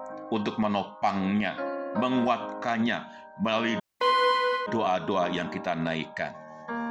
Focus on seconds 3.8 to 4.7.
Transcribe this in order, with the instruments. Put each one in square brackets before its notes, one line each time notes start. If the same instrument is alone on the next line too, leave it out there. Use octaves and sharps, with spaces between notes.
[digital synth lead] B4 [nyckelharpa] C6